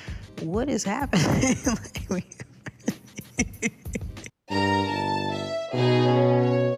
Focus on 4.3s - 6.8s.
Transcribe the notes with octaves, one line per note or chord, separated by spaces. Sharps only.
G2 A#4 A#5
G1 A5
E5
B2 D#4 G#4
C#4
C#5